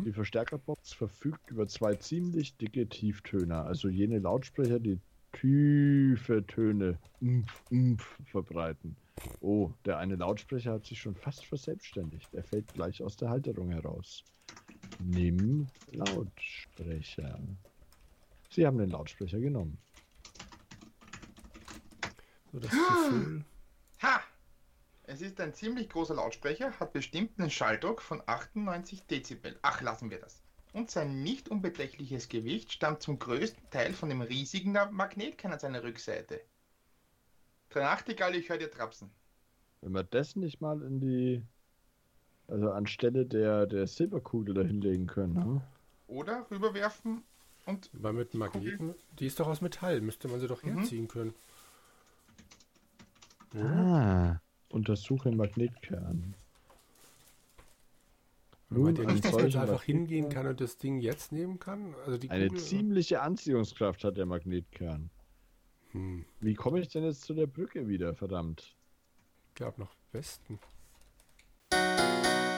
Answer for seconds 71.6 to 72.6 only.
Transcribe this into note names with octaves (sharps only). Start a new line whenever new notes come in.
F#3 D#4 F#4
B2 F4 G#4
F#3 D#4 F#4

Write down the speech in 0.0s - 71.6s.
Die Verstärkerbox verfügt über zwei ziemlich dicke Tieftöner, also jene Lautsprecher, die tiefe Töne umf, umf, verbreiten. Oh, der eine Lautsprecher hat sich schon fast verselbstständigt. Er fällt gleich aus der Halterung heraus. Nimm Lautsprecher. Sie haben den Lautsprecher genommen. So das Gefühl. Es ist ein ziemlich großer Lautsprecher, hat bestimmt einen Schalldruck von 98 Dezibel. Ach, lassen wir das. und sein nicht unbeträchtliches Gewicht stammt zum größten Teil von dem riesigen Magnetkern an seiner Rückseite. Der Nachtigall, ich höre dir trapsen. Wenn wir das nicht mal in die, also anstelle der, der Silberkugel da hinlegen können, ne? Oder rüberwerfen und. Weil mit Magneten, die ist doch aus Metall, müsste man sie doch Mhm. herziehen können. Ah. Untersuche Magnetkern. Ihr an nicht, dass man solchen jetzt einfach hingehen kann und das Ding jetzt nehmen kann? Also die Eine Kugel, ziemliche Anziehungskraft hat der Magnetkern. Hm, Wie komme ich denn jetzt zu der Brücke wieder, verdammt? gab noch Westen.